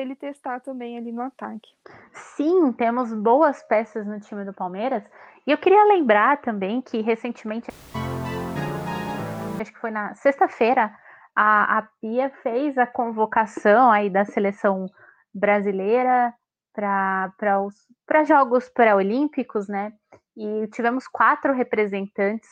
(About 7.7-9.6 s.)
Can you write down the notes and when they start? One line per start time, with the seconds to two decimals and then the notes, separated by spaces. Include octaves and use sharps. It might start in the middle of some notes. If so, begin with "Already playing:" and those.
7.94 F2 C3 F3 A3 B5 C#6
8.24 A5 B5
8.55 F#2 D3 F3 G#3 G#5 A#5
8.86 G#5 A#5
9.16 A2 E3 G3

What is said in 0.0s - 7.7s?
ele testar também ali no ataque. Sim, temos boas peças no time do Palmeiras. E eu queria lembrar também que recentemente,